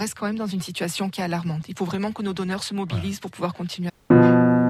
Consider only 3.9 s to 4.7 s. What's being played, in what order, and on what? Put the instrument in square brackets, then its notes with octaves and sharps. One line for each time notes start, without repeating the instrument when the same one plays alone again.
[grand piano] B2 F3